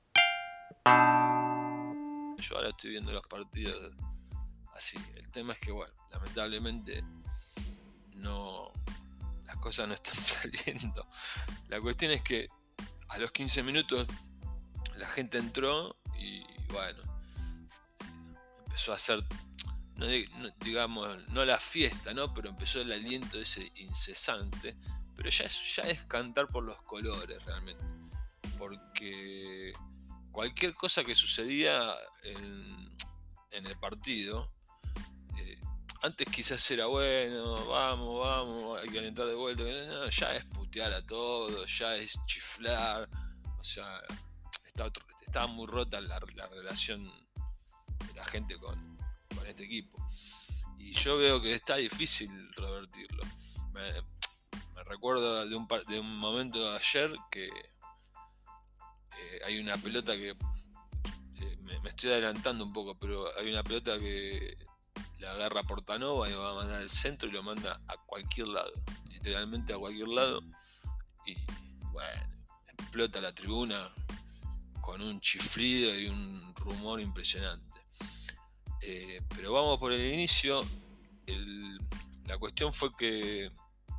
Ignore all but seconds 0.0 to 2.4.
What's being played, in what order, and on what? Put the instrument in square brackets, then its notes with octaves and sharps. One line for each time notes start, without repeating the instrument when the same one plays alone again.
[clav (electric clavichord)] F5 G5
[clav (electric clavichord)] B2 [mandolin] D4 D#4 E6